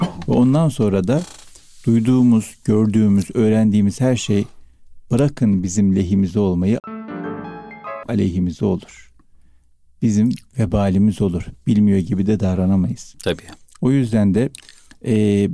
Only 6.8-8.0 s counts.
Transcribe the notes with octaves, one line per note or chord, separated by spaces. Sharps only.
A3 E6
F3 G3 A#3 D4
G#1 A3 G#4 A4 G6
G#5
C7
C#5 E5 C6 D#6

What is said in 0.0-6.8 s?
ve ondan sonra da duyduğumuz, gördüğümüz, öğrendiğimiz her şey bırakın bizim lehimize olmayı